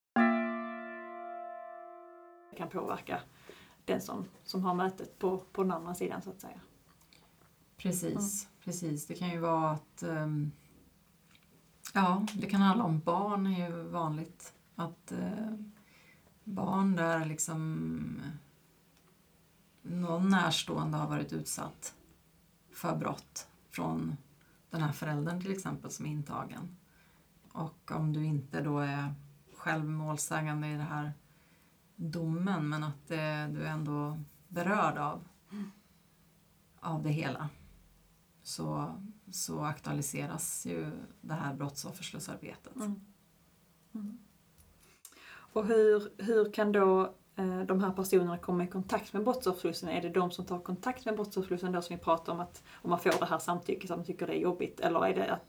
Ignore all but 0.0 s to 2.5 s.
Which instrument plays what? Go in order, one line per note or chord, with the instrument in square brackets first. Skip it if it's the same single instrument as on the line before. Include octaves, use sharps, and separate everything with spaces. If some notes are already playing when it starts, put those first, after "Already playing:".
[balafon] A#3 [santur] F4 D5 E5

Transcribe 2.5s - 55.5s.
kan påverka den som, som har mötet på, på den andra sidan så att säga. Precis, precis. Det kan ju vara att ehm, Ja, det kan handla om barn, är ju vanligt. Att eh, barn där liksom någon närstående har varit utsatt för brott från den här föräldern till exempel som är intagen. Och om du inte då är själv målsägande i den här domen men att det, du är ändå berörd av, av det hela så, så aktualiseras ju det här brottsofferslussarbetet. Mm. Mm. Och hur, hur kan då eh, de här personerna komma i kontakt med brottsofferslussen? Är det de som tar kontakt med brottsofferslussen då som vi pratar om att om man får det här samtycket att man tycker det är jobbigt eller är det att